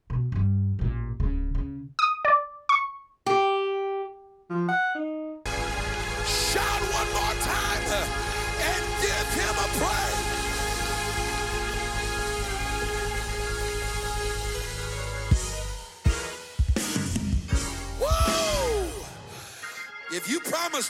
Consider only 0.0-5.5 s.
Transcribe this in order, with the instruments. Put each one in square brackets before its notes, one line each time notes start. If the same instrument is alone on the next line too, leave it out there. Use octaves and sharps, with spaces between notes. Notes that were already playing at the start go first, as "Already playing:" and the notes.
[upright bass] B2
G2 G3
A1 A#2
D1 C#3
C#3
[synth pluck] D#6
D5
C#6
[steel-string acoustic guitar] G4
[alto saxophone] F3
F#5
D#4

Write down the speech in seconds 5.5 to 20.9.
Shout one more time and give him a praise. If you promise